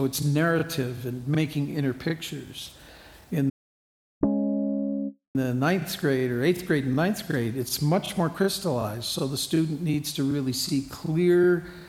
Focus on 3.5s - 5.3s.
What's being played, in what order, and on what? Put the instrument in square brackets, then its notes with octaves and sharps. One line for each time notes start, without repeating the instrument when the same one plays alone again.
[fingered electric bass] G#3 C#4